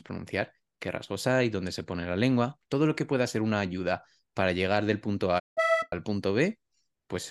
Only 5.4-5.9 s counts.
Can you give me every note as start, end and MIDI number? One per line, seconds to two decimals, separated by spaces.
5.58 5.82 76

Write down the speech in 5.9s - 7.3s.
al punto B, pues